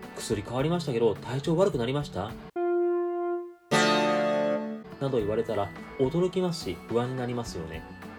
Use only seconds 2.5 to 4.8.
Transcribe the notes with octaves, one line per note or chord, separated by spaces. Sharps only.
F4
D3 F3 A3 F#4